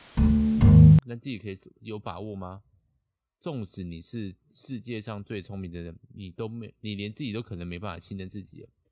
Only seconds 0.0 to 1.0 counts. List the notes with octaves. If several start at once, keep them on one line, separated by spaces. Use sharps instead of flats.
D2
D#2 G#2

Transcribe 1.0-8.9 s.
那自己可以有把握吗？纵使你是世界上最聪明的人，你都没，你连自己都可能没办法信任自己了。